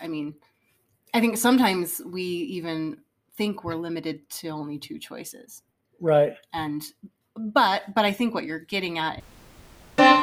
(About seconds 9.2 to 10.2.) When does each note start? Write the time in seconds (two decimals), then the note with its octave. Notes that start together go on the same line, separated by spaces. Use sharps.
9.98 C4 D4